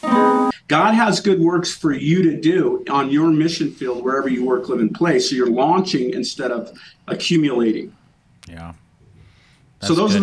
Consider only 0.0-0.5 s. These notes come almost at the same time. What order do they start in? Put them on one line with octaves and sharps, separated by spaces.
D#4 C4 B3 G#4